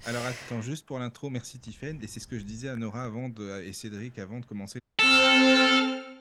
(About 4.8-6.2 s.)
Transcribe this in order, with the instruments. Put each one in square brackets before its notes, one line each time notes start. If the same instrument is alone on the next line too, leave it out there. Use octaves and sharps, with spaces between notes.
[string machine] C4 F6 [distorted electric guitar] A4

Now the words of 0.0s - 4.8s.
Alors, attends, juste pour l'intro, merci Tiffaine. Et c'est ce que je disais à Nora avant de, et Cédric avant de commencer